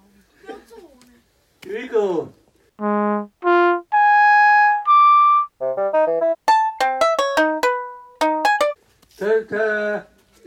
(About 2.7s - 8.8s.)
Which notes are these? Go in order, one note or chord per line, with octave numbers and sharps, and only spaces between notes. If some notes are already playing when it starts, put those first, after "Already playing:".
G#3
F4
G#5
D6
C3
G3
D#4
E3
E4
A5
C4
E5
C#5
D#4
B4
D#4
G#5
D5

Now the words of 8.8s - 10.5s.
他他，